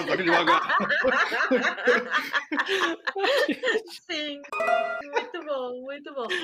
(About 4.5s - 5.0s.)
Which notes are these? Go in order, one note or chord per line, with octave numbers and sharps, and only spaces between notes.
D#6
E5
F5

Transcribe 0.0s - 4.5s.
só que devagar. Sim,